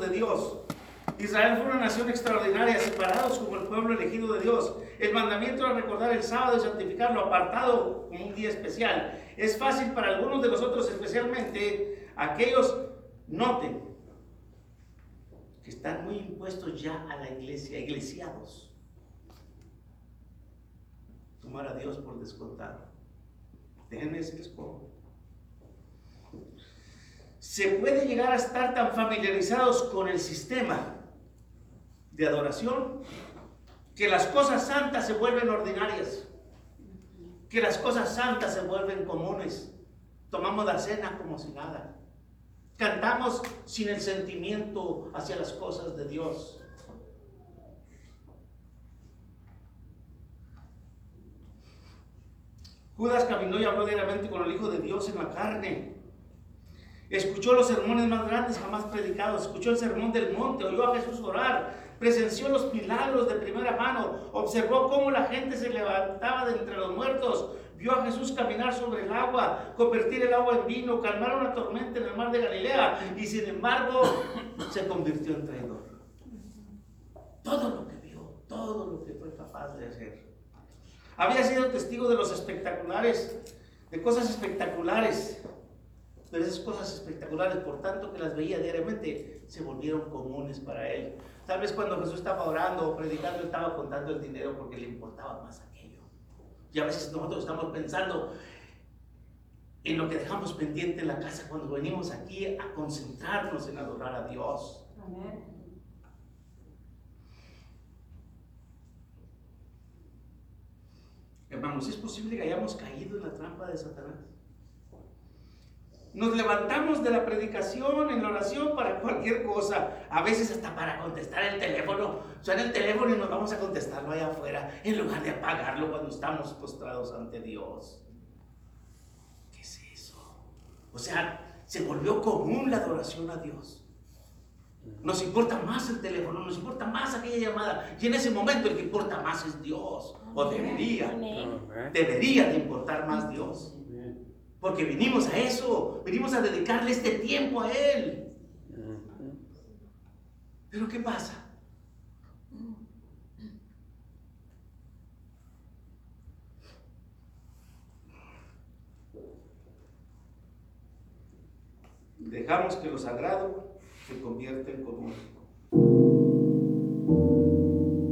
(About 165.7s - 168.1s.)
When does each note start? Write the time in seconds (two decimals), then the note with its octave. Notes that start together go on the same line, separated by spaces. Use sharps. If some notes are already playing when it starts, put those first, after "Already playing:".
165.72 C3 D#3 G#3 B3 F4
167.08 F2 D#3 B3 D4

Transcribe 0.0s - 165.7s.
de Dios. Israel fue una nación extraordinaria, separados como el pueblo elegido de Dios. El mandamiento era recordar el sábado y santificarlo, apartado como un día especial. Es fácil para algunos de nosotros, especialmente aquellos, noten, que están muy impuestos ya a la iglesia, iglesiados tomar a Dios por descontado. Déjenme decirles cómo. Se puede llegar a estar tan familiarizados con el sistema de adoración que las cosas santas se vuelven ordinarias, que las cosas santas se vuelven comunes. Tomamos la cena como si nada. Cantamos sin el sentimiento hacia las cosas de Dios. Judas caminó y habló diariamente con el Hijo de Dios en la carne. Escuchó los sermones más grandes jamás predicados. Escuchó el sermón del monte. Oyó a Jesús orar. Presenció los milagros de primera mano. Observó cómo la gente se levantaba de entre los muertos. Vio a Jesús caminar sobre el agua, convertir el agua en vino, calmar una tormenta en el mar de Galilea. Y sin embargo, se convirtió en traidor. Todo lo que vio, todo lo que fue capaz de hacer. Había sido testigo de los espectaculares, de cosas espectaculares. Pero esas cosas espectaculares, por tanto que las veía diariamente, se volvieron comunes para él. Tal vez cuando Jesús estaba orando o predicando, estaba contando el dinero porque le importaba más aquello. Y a veces nosotros estamos pensando en lo que dejamos pendiente en la casa cuando venimos aquí a concentrarnos en adorar a Dios. Amén. Hermanos, ¿es posible que hayamos caído en la trampa de Satanás? Nos levantamos de la predicación en la oración para cualquier cosa, a veces hasta para contestar el teléfono. Suena el teléfono y nos vamos a contestarlo allá afuera en lugar de apagarlo cuando estamos postrados ante Dios. ¿Qué es eso? O sea, se volvió común la adoración a Dios. Nos importa más el teléfono, nos importa más aquella llamada. Y en ese momento el que importa más es Dios. O debería. Debería de importar más Dios. Porque vinimos a eso, venimos a dedicarle este tiempo a Él. Pero ¿qué pasa? Dejamos que lo sagrado se convierta en común.